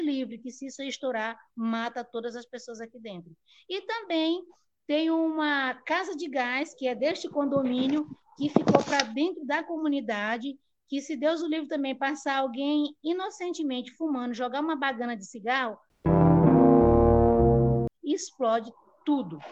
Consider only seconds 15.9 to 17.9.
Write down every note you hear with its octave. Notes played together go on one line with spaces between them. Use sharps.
F1 G2 E3
A#2 D#3 C4
D1
C2